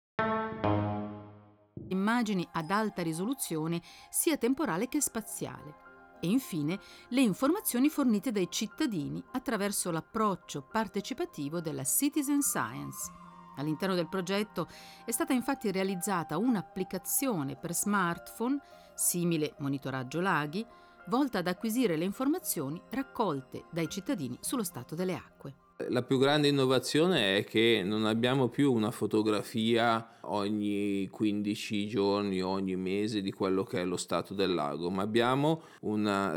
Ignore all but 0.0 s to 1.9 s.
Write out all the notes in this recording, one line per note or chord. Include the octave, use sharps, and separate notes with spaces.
A3
G#2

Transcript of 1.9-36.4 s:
immagini ad alta risoluzione sia temporale che spaziale. E infine le informazioni fornite dai cittadini attraverso l'approccio partecipativo della Citizen Science. All'interno del progetto è stata infatti realizzata un'applicazione per smartphone, simile monitoraggio laghi, volta ad acquisire le informazioni raccolte dai cittadini sullo stato delle acque. La più grande innovazione è che non abbiamo più una fotografia ogni 15 giorni, ogni mese di quello che è lo stato del lago, ma abbiamo una